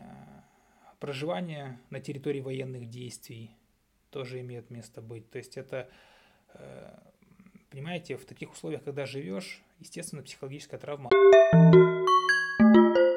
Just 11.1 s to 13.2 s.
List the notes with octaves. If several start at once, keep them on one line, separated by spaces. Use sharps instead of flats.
G4
E5
E3
F#4
C#6
G#6
A3
F4
C5